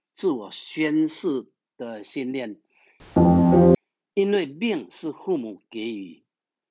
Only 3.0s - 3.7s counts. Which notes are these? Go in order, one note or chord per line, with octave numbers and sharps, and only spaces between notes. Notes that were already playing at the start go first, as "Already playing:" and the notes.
F2
F3 C4 G4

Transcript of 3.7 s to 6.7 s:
因为命是父母给予，